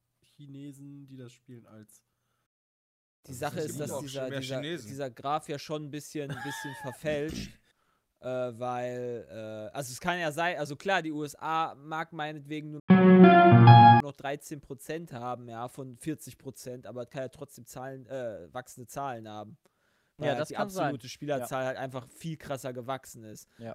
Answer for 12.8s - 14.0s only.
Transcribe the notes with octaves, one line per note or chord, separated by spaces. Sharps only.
F#3
F4
A#2
G#5